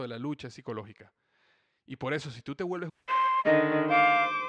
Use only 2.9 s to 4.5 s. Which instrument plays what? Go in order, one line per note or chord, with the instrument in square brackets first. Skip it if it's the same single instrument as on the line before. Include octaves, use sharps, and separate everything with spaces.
[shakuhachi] C6
[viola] D3 D#3 [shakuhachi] D#5
[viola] C5 D6 [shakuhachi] F5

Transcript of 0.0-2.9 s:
de la lucha es psicológica. Y por eso, si tú te vuelves